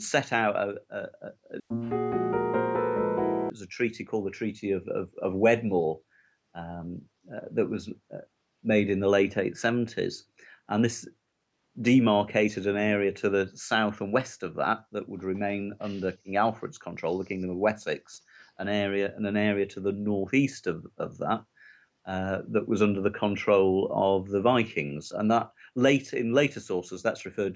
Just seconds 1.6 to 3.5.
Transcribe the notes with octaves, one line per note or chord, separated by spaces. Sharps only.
A#2
F#4 G#4
F3 G#3 F#4 G#4
G#4 A#4
A#2 A#4 C5
A4 B4
F3 G#3 A4 B4
E4 F#4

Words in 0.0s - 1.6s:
set out a, a, a, it